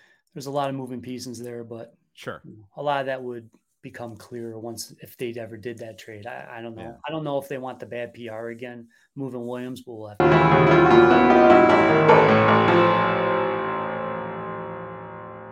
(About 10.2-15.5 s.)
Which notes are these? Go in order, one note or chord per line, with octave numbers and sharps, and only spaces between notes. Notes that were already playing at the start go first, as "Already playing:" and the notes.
Already playing: D#2 C#3 F4 F#4
E3 E4
D#2 F#4 G#4
E4
G3 F4
F#4
A#2 F4
B3 E4 F#4
D#4 F4 G4
F4
G2 E4 F#4
A1 E4
D#3
A1 A4 B4
A2
A1
F3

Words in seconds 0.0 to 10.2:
There's a lot of moving pieces there, but sure, a lot of that would become clear once if they ever did that trade. I, I don't know. Yeah. I don't know if they want the bad PR again, moving Williams, but we'll have